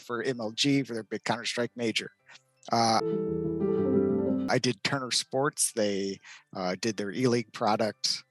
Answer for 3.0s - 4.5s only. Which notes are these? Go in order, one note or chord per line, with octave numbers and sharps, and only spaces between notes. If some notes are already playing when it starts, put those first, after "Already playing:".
Already playing: E3 A4
G3
E2
E3
G3 G4
A4
G2 G4
C4
G2 G3
G2 A3
D4
G3 C4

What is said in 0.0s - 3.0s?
for MLG for their big Counter Strike major. Uh,